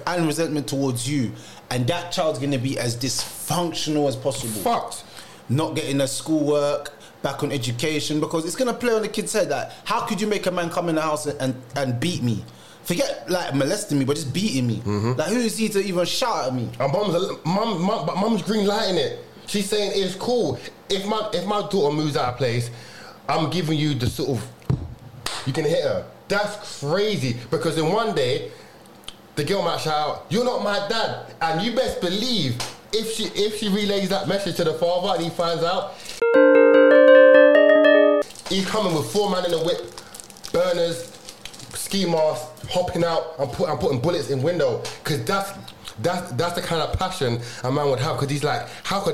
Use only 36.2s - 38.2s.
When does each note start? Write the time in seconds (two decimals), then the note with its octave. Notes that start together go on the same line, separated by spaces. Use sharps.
36.22 A#4
36.34 D4 C5
36.55 G#4 A#4
36.74 D4 C5
36.91 D5
36.95 D4 C5
37.08 C5
37.15 G#4 D5
37.34 D4 D5
37.55 G#4 D#5
37.69 D#5
37.75 D4
37.85 D5
37.95 G#4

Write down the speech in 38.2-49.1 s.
he's coming with four man in a whip, burners, ski mask, hopping out and, put, and putting bullets in window because that's. That's, that's the kind of passion a man would have because he's like, how could